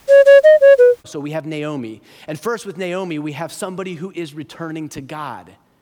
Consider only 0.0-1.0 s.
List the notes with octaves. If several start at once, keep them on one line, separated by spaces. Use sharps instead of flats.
C#5
C#5
D#5
C#5
B4